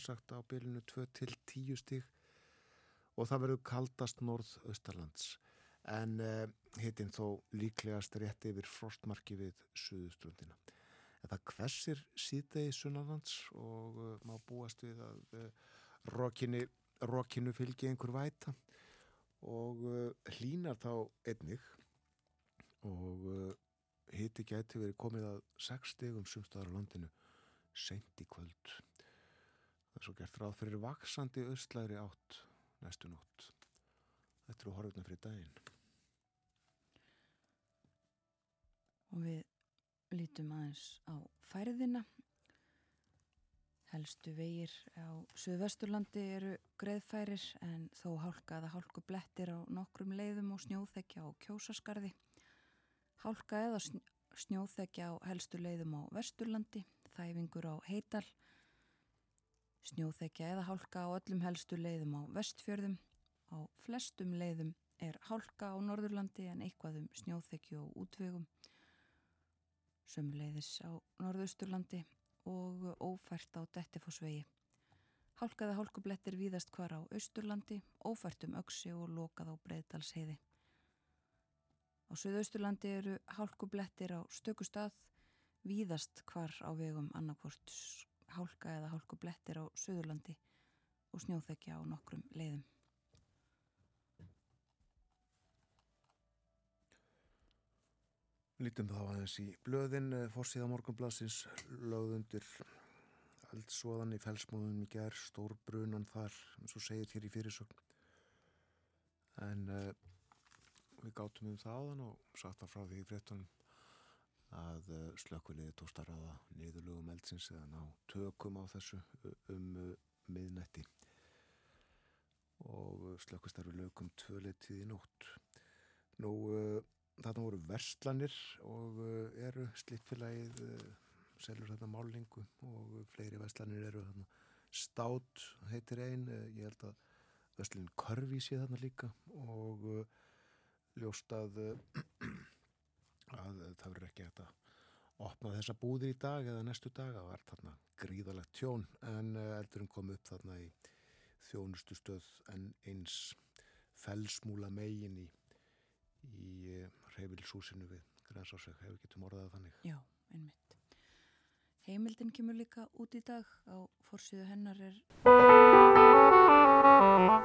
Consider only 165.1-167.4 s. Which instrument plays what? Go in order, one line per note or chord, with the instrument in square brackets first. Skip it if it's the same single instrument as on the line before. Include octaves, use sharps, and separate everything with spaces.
[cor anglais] B3 [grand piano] B4
[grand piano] B4
A4
G4
[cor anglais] B3 [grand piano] A4
[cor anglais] C#4
F#4
D4
C#4
C#4
G3
F#3
A3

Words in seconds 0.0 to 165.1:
sagt á bylunu 2-10 stíg og það verður kaldast norð-austarlands en uh, hittin þó líklegast rétt yfir frostmarki við suðuströndina. En það hversir síðdegi sunnarlands og má búast við að rokinu fylgi einhver væta og hlínar þá einnig og hitti gæti verið komið að 6 stegum sumstaðar á landinu sent í kvöld. Það er svo gert ráð fyrir vaksandi austlæri átt næstu nótt. Þetta eru horfuna fyrir daginn. Og við lítum aðeins á færðina. Helstu vegir á Suðvesturlandi eru greiðfærir en þó hálkaða hálku blettir á nokkrum leiðum og snjóþekja á kjósaskarði. Hálka eða snjóþekja á helstu leiðum á Vesturlandi, þæfingur á Heital, Snjóþekja eða hálka á öllum helstu leiðum á vestfjörðum. Á flestum leiðum er hálka á Norðurlandi en eitthvað um snjóþekju og útvegum. Sömuleiðis á Norðausturlandi og ófært á Dettifossvegi. Hálkaða hálkublettir víðast hvar á Austurlandi, ófært um Öksi og lokað á Breiðdalsheiði. Á Suðausturlandi eru hálkublettir á stökustad, víðast hvar á vegum annarkvort hálka eða hálku blettir á Suðurlandi og snjóþekja á nokkrum leiðum. Lítum þá aðeins í blöðin, eh, fórsíða morgunblassins, lögðundir eldsvoðan í felsmólunum í gerð, stór brunan þar, eins og segir hér í fyrirsögn. En uh, við gátum um það áðan og satt að frá því í frettunum að eh, slökkviliði tókst að ráða niðurlugum eldsins eða ná tökum á þessu um miðnetti og slökkvistarfi lögum tvöleitið í nótt. Nú þarna voru verslanir og eru slippfélagið selur þarna málingu og fleiri verslanir eru þarna. Stát heitir einn, ég held að verslinn Körfi sé þarna líka og ljóst að að það verður ekki hægt að opna þessa búðir í dag eða næstu dag það var þarna gríðalegt tjón en eh, eldurum kom upp þarna í þjónustu stöð en eins felsmúla megin í, í reyfilsúsinu við Grænsásveg, hefur getum orðað þannig. Já, einmitt. Heimildin kemur líka út í dag. Á fórsíðu hennar er